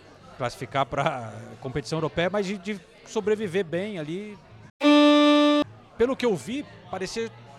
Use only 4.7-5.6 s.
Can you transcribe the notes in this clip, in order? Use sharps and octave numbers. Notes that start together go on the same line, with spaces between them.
D4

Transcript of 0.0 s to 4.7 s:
classificar para competição europeia, mas de, de sobreviver bem ali.